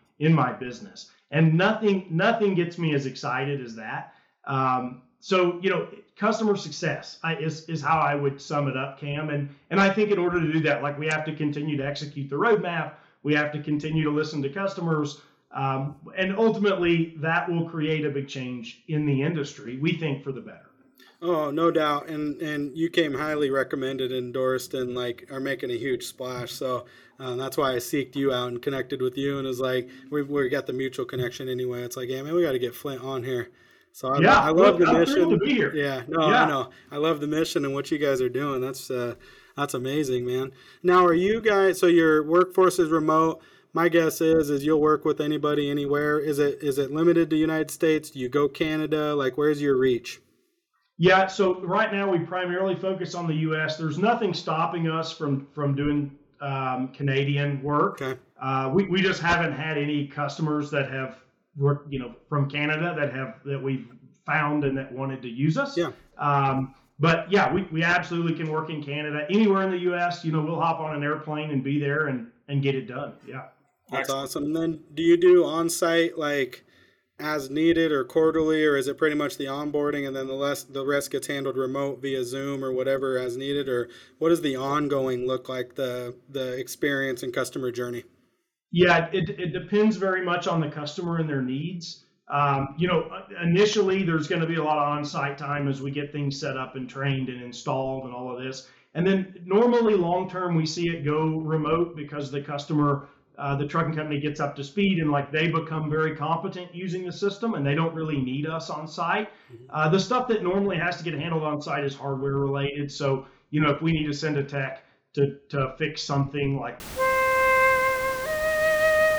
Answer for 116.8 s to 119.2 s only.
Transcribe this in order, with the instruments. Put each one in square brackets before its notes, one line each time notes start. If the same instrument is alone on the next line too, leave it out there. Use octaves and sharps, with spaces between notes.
[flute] C5
D#5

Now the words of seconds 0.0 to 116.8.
in my business. And nothing, nothing gets me as excited as that. Um, so you know customer success is, is how i would sum it up cam. And and i think in order to do that like we have to continue to execute the roadmap. We have to continue to listen to customers. Um, and ultimately that will create a big change in the industry we think for the better. Oh no doubt. And and you came highly recommended endorsed and like are making a huge splash. So um, that's why i seeked you out and connected with you. And was like we we got the mutual connection anyway. It's like yeah man we got to get flint on here so I, yeah, I love the mission. To be here. Yeah, no, yeah. I know. I love the mission and what you guys are doing. That's uh, that's amazing, man. Now, are you guys? So your workforce is remote. My guess is is you'll work with anybody anywhere. Is it is it limited to United States? Do you go Canada? Like, where's your reach? Yeah, so right now we primarily focus on the U.S. There's nothing stopping us from from doing um, Canadian work. Okay. Uh, we we just haven't had any customers that have you know from Canada that have that we've found and that wanted to use us. Yeah. Um, but yeah, we, we absolutely can work in Canada, anywhere in the U.S. You know, we'll hop on an airplane and be there and and get it done. Yeah. That's awesome. And then, do you do on site like as needed or quarterly, or is it pretty much the onboarding and then the rest the rest gets handled remote via Zoom or whatever as needed, or what does the ongoing look like the the experience and customer journey? Yeah, it, it depends very much on the customer and their needs. Um, you know, initially there's going to be a lot of on-site time as we get things set up and trained and installed and all of this. And then normally long term we see it go remote because the customer, uh, the trucking company gets up to speed and like they become very competent using the system and they don't really need us on site. Mm-hmm. Uh, the stuff that normally has to get handled on site is hardware related. So you know if we need to send a tech to to fix something, like